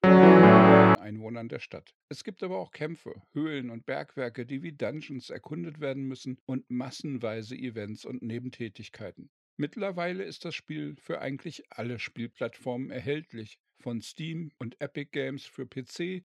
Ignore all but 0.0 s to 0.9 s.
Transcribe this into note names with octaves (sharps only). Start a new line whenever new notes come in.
F#3 C#4 F#4 A4 D5
E3
A2
C#4 F#4 A4 D5